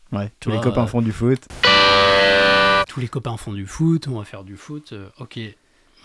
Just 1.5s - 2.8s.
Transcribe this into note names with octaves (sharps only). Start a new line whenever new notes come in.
B4 D5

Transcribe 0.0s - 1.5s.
Ouais. Tous les copains font du foot.